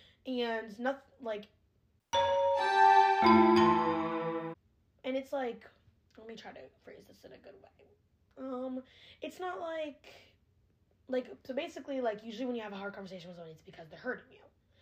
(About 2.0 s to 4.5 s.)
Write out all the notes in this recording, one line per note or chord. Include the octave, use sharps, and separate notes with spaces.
C#5 A#5
G4 G5 A5
A3 E4 F4 A5
E3 A5 C6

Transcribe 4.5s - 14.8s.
and it's like, let me try to phrase this in a good way. Um, it's not like, like so basically like usually when you have a hard conversation with someone, it's because they're hurting you,